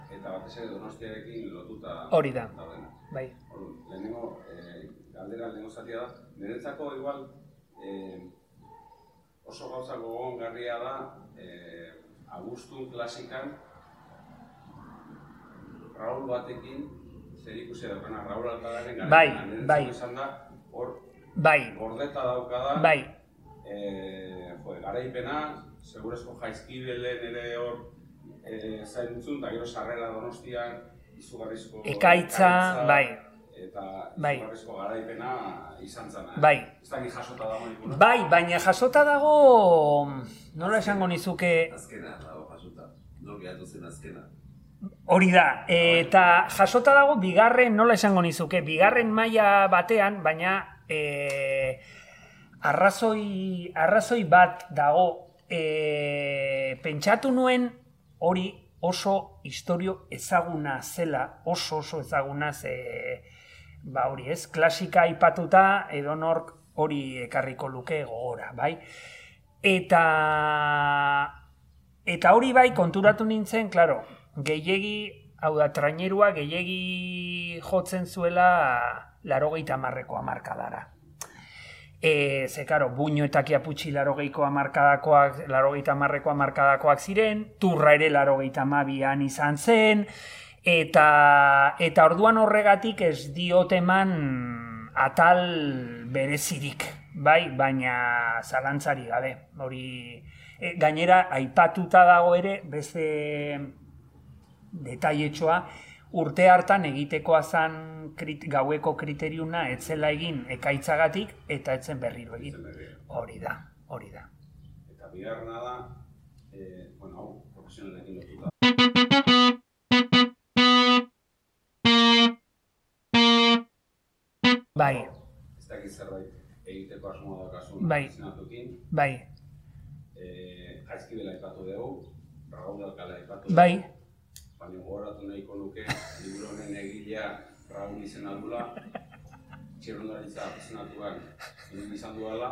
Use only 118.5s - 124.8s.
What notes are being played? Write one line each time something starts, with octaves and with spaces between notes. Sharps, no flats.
B3
B3
B3
C#4
B3
B3
B3
B3
A#3
A#3
B3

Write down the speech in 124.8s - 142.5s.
Bai. Ez dakit zerbait egiteko asmoa daukasun Bai. izenatukin. Bai, Eh, Jaizkibela aipatu dugu, Raúl Alcala aipatu dugu. bai, Baina gogoratu nahiko nuke, liburu honen egilea Raúl izena dula, txirrondularitza afizionatuan egin izan duela.